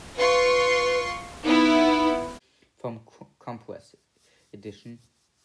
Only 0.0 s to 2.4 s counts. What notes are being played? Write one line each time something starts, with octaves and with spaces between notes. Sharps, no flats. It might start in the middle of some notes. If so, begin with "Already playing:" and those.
F4 B4 C6 C#6
B3 D#4 E4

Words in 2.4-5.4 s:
Vom Compress Edition.